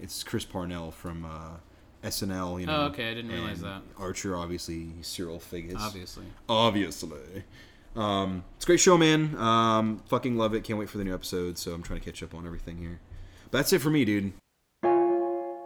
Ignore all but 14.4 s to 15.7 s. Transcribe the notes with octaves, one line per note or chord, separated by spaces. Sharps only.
F4 C#5 G#5